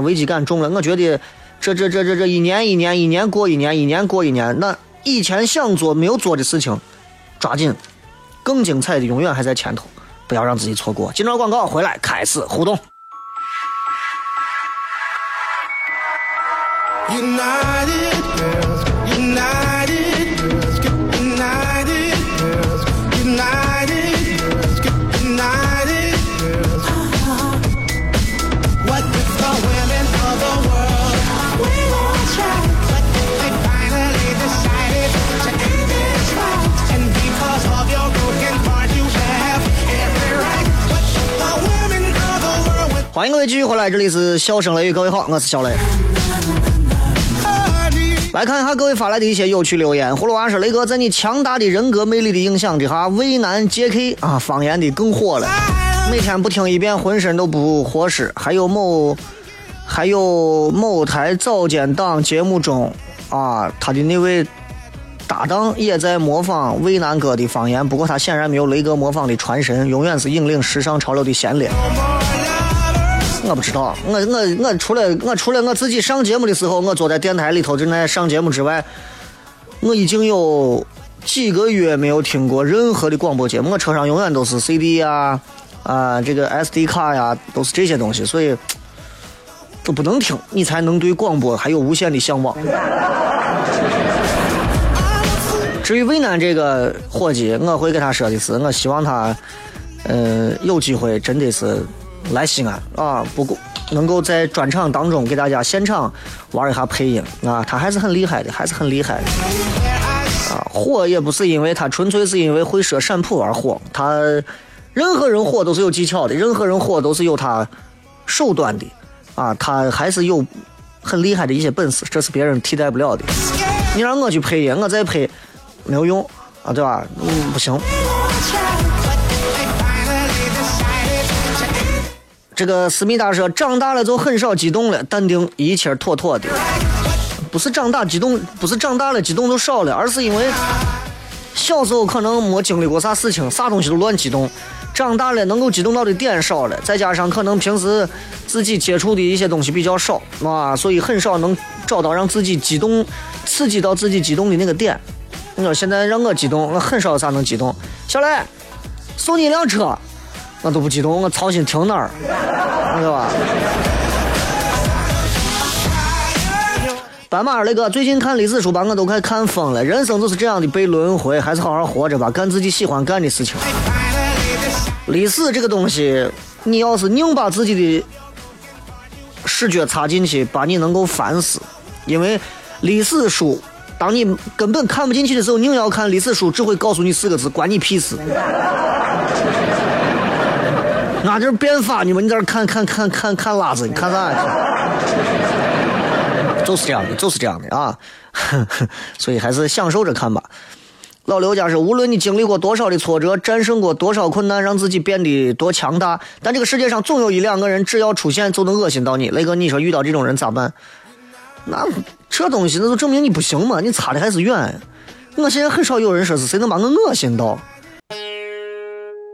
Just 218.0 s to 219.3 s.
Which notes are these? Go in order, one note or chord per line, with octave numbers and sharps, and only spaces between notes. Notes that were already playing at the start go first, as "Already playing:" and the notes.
G#3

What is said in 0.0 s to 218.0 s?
危机感重了。我觉得这这这这这一年一年一年过一年，一年过一年，那以前想做没有做的事情，抓紧，更精彩的永远还在前头，不要让自己错过。进段广告回来开始互动。欢迎各位继续回来，这里是笑声雷雨，各位好，我是小雷。来看一下各位发来的一些有趣留言。葫芦娃说：“雷哥，在你强大的人格魅力的影响之下，渭南 JK 啊方言的更火了，每天不听一遍浑身都不合适。还有某还有某台早间档节目中啊，他的那位搭档也在模仿渭南哥的方言，不过他显然没有雷哥模仿的传神，永远是引领时尚潮流的先烈。”我不知道，我我我除了我除了我自己上节目的时候，我坐在电台里头正在上节目之外，我已经有几个月没有听过任何的广播节目。我车上永远都是 CD 呀、啊，这个 SD 卡呀，都是这些东西。所以，都不能听，你才能对广播还有无限的向往。至于渭南这个伙计，我会给他说的是，我希望他，呃，有机会真的是来西安啊，不过能够在专场当中给大家现场玩一下配音啊，他还是很厉害的，还是很厉害的。啊，火也不是因为他纯粹是因为会说陕普而火，他任何人火都是有技巧的，任何人火都是有他手段的，啊，他还是有很厉害的一些本事，这是别人替代不了的。你让我去配音，我再配没有用啊，对吧？嗯，不行。这个思密达说，长大了就很少激动了，淡定，一切妥妥的。不是长大激动，不是长大了激动就少了，而是因为小时候可能没经历过啥事情，啥东西都乱激动。长大了能够激动到的点少了，再加上可能平时自己接触的一些东西比较少啊，所以很少能找到让自己激动、刺激到自己激动的那个点。你说现在让我激动，我很少有啥能激动。小雷，送你一辆车，我都不激动，我操心停哪儿，知道吧？斑马那个最近看历史书把我都快看疯了。人生就是这样的被轮回，还是好好活着吧，干自己喜欢干的事情。历史这个东西，你要是硬把自己的视觉插进去，把你能够烦死。因为历史书，当你根本看不进去的时候，硬要看历史书，只会告诉你四个字：关你屁事。那就是变法呢嘛？你在这看看看看看拉子，你看啥？就是这样的，就是这样的啊！所以还是享受着看吧。老刘家是，无论你经历过多少的挫折，战胜过多少困难，让自己变得多强大，但这个世界上总有一两个人，只要出现就能恶心到你。雷哥，你说遇到这种人咋办？那这东西那就证明你不行嘛，你差的还是远。我现在很少有人说是谁能把我恶心到